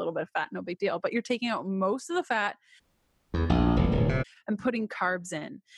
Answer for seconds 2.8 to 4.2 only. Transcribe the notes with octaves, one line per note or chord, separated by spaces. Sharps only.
E2
A#1
E1
D1
C3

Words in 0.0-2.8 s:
little bit of fat, no big deal. But you're taking out most of the fat